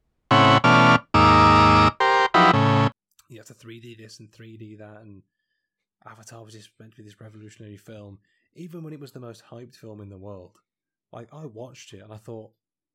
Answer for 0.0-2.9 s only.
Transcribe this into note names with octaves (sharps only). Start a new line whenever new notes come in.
A2 C#3 C4 E4 C#5 F#5
B2 E3 A3 C#4 D5 F6
D#2 G#2 A#3 D#4 D6 E6
G4 A#4 C5
F3 F#3 D#4 E4 G4 B4
A2 C#3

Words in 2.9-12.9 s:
you had to 3D this and 3D that, and Avatar was just meant to be this revolutionary film, even when it was the most hyped film in the world. Like I watched it and I thought